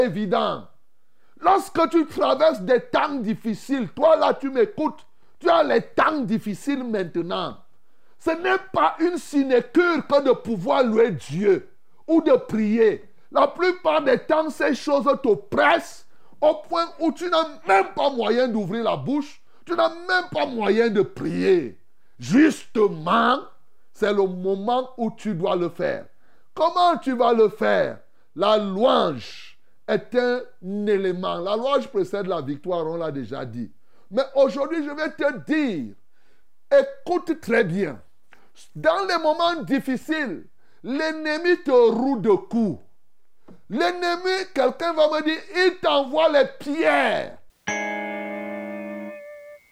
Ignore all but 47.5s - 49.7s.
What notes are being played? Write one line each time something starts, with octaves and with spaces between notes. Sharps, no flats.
G#3 D#4 E4 D5 G#5 C7 C#7